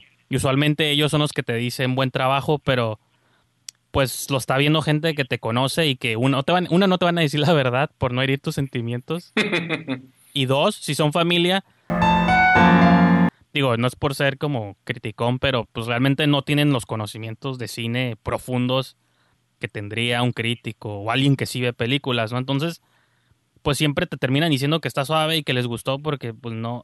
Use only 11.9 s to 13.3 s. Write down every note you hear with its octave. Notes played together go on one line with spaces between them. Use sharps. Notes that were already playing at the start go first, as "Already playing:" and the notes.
Already playing: A1 A2 F3
A5
F#5
F#2 F3 A#3 A5
F5